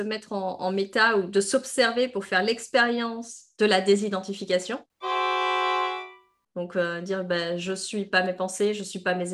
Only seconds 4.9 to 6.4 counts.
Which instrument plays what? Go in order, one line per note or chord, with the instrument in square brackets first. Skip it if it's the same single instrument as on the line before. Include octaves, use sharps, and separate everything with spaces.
[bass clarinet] F#4 [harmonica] G#4 C5 E5 [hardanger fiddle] B5 D6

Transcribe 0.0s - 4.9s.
mettre en, méta ou de s'observer pour faire l'expérience de la désidentification.